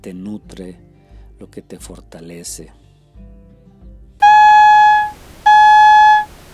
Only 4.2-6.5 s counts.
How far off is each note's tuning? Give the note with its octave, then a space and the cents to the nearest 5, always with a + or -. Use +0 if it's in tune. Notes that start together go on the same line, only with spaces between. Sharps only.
G#5 +30
G#5 +40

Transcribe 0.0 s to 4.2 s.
te nutre, lo que te fortalece.